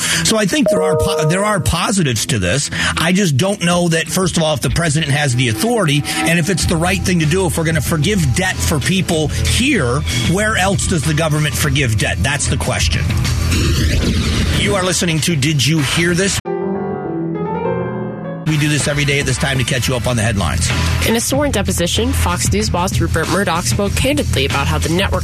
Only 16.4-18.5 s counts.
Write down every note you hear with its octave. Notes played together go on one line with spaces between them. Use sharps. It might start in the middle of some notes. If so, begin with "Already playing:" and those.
F3 G4
G1
D2
D2
E3
E1
F1 G#4
A4
F1 A#4
B2 C5
C#2
A1
A1
C#5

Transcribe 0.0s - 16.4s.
So I think there are po- there are positives to this. I just don't know that first of all, if the president has the authority, and if it's the right thing to do. If we're going to forgive debt for people here, where else does the government forgive debt? That's the question. You are listening to Did You Hear This?